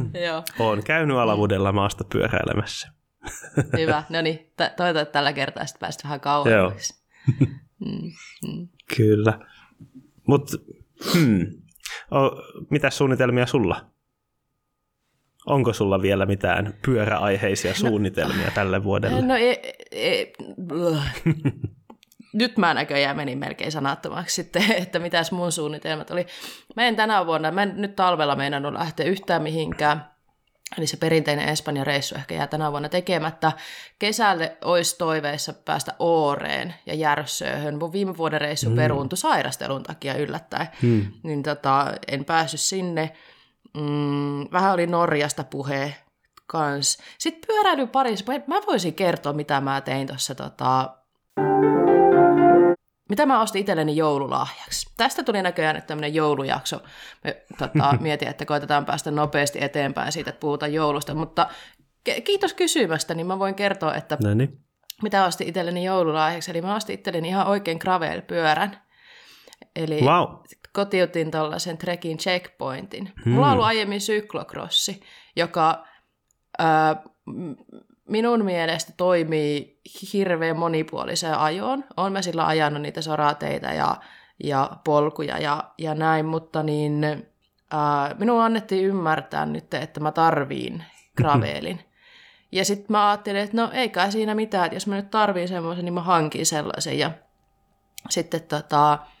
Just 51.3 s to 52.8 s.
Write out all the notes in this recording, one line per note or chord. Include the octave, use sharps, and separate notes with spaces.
D3 G4
A4
F3 C4
G4
D3 F4
F4
F3 C4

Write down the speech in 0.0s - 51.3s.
joo. Olen käynyt alavudella maasta pyöräilemässä. Hyvä. No niin, toivotaan, että tällä kertaa sitten päästä vähän kauemmaksi. Kyllä. Mutta hmm. Mitä suunnitelmia sulla? Onko sulla vielä mitään pyöräaiheisia suunnitelmia tälle vuodelle? No ei, ei, nyt mä näköjään menin melkein sanattomaksi sitten, että mitäs mun suunnitelmat oli. Mä en tänä vuonna, mä en nyt talvella meinannut lähteä yhtään mihinkään. Eli se perinteinen Espanjan reissu ehkä jää tänä vuonna tekemättä. Kesälle olisi toiveissa päästä Ooreen ja Järssööhön. Mun viime vuoden reissu mm. peruuntui sairastelun takia yllättäen. Mm. Niin tota, en päässyt sinne. Mm, vähän oli Norjasta puhe kans. Sitten pyöräily parissa. Mä voisin kertoa, mitä mä tein tuossa tota,